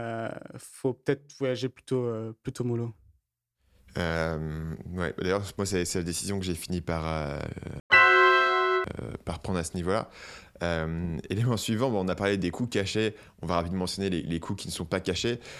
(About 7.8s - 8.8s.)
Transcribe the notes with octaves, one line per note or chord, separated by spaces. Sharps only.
F#4 C5 E5 C6 F#6 B6 E7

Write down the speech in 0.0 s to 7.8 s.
faut peut-être voyager plutôt euh, plutôt mollo euh, ouais. D'ailleurs, moi, c'est la décision que j'ai fini par, euh,